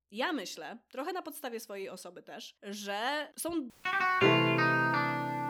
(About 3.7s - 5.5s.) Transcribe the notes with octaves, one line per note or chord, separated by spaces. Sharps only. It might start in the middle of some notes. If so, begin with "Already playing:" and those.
F#4
G4
F#4
C3 E3 A3 F4
D#4
D4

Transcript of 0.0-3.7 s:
Ja myślę, trochę na podstawie swojej osoby też, że są